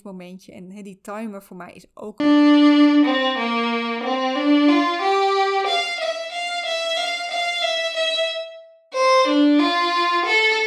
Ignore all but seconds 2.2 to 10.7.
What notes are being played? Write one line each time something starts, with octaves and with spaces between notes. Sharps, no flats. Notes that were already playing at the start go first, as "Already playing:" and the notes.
Already playing: D4
C4
A#3
C4
D4
F4
G4
F5
E5
F5
E5
F5
F5
E5
E5
C5
D4
F4
A4